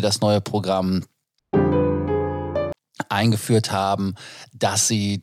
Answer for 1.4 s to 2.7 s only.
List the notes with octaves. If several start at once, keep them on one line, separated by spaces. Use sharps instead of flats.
F2 D3 G3 G4
B4
G#4
D5